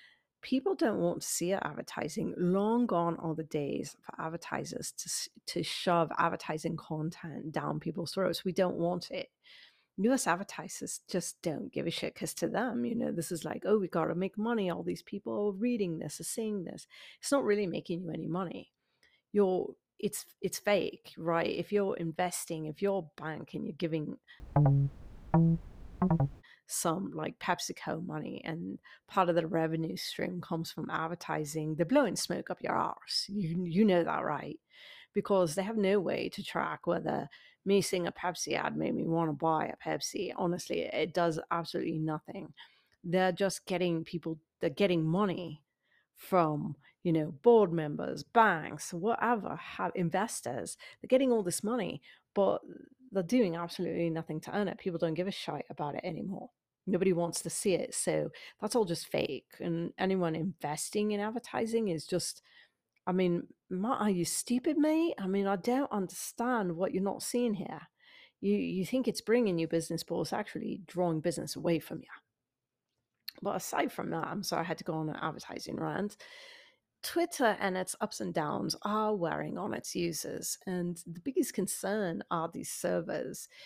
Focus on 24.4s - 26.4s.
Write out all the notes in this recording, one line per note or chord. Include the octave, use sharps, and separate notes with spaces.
D3
C#3
E3
F#3
E3
C#3